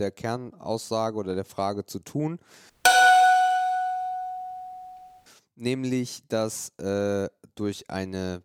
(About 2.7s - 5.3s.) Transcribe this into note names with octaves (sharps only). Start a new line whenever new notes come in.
F#5 F#6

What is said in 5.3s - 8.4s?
nämlich, dass äh, durch eine,